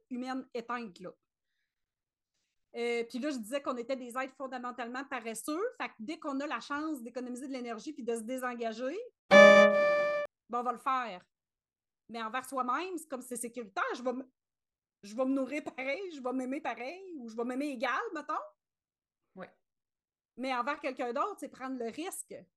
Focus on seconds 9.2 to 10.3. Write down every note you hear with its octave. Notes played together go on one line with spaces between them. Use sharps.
G#3 D5
D5